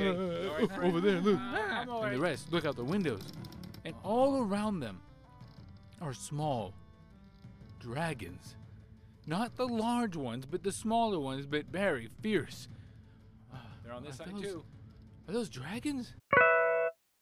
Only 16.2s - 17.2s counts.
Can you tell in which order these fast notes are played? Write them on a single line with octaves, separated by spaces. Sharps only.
C#5 B4 E5